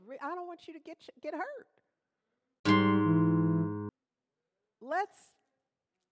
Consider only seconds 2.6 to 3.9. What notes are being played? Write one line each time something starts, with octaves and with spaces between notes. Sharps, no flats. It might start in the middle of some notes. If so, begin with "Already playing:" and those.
G#2 G3 C6
E3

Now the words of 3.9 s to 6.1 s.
Let's